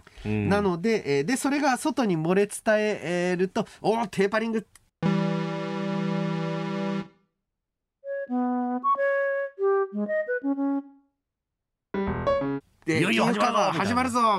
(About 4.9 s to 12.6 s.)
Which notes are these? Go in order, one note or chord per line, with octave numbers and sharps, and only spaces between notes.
E3 G3
C#5
B3
C#6
C#5
G4
G#3
D#5
B4
C#4
C#4
G3
E1
C#5
C#3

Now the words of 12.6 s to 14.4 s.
で、いよいよ始まるぞ始まるぞ